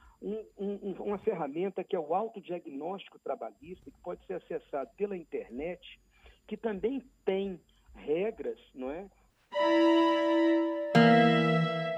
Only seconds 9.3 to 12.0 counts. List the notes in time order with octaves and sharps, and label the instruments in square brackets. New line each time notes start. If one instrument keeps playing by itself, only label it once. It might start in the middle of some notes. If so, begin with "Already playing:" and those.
[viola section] E4 A#5 B5 [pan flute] D5
[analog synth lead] E3 [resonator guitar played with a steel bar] A#3 [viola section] E5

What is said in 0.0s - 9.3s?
um, um, uma ferramenta que é o autodiagnóstico trabalhista, que pode ser acessado pela internet, que também tem regras, não é,